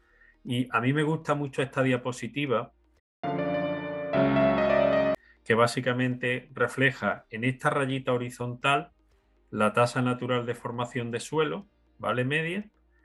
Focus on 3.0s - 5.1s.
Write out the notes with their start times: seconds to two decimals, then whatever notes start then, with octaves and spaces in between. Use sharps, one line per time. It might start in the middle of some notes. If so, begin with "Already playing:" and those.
3.23 F#2 D3 F3 F5
3.39 D5
3.54 D5
4.13 C#2 C#3 F#3 E5
4.36 E5
4.58 D#5
4.70 D5
4.80 D5
4.93 D#5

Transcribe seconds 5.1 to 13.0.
que básicamente refleja en esta rayita horizontal la tasa natural de formación de suelo, ¿vale? Media.